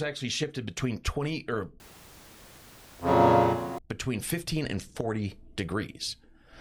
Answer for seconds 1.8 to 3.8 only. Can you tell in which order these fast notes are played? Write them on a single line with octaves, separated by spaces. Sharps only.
F2 C#3 F#3 A#2